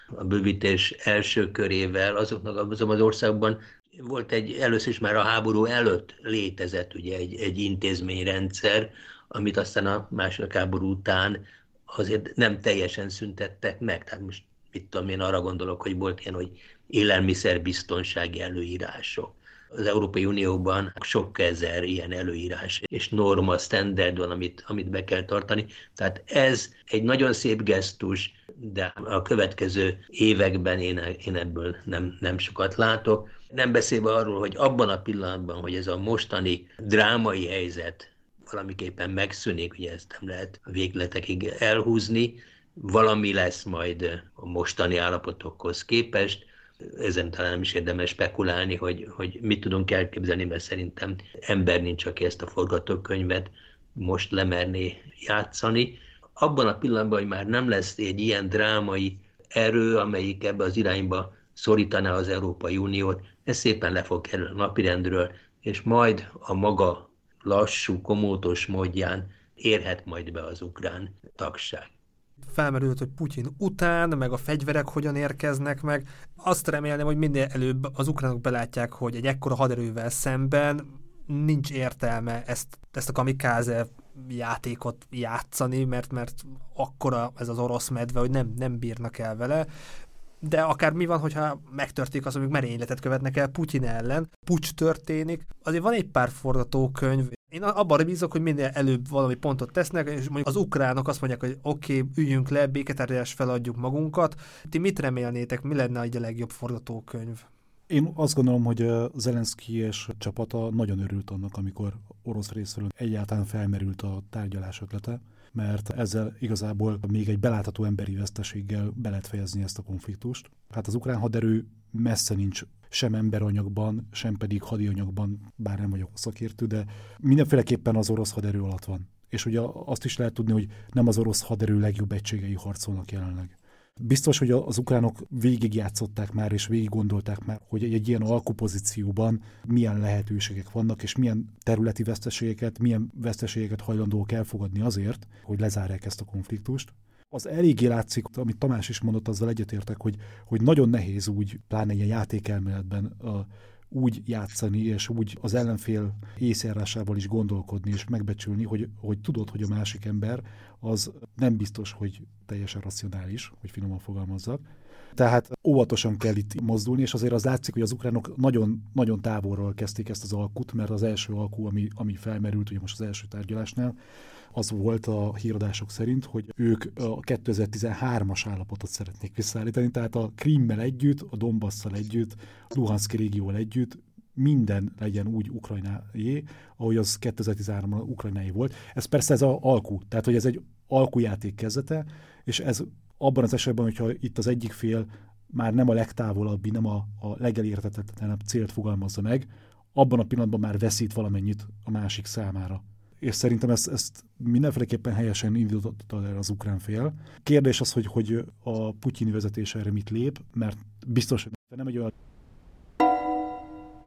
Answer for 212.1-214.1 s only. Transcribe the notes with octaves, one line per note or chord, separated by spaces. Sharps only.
D#4 B4 D5 F5 F#5 B5